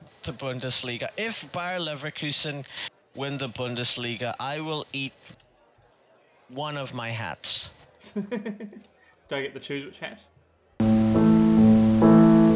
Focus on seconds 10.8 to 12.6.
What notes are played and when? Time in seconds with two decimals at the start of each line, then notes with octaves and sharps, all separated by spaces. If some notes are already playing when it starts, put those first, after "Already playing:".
Already playing: A2
11.14 E3 A3
11.57 A2
12.02 E3 A3